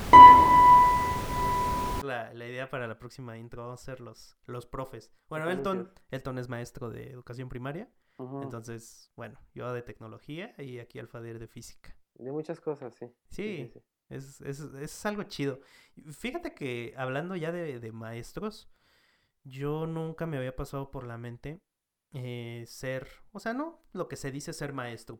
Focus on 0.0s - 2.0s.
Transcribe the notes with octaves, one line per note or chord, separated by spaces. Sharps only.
B5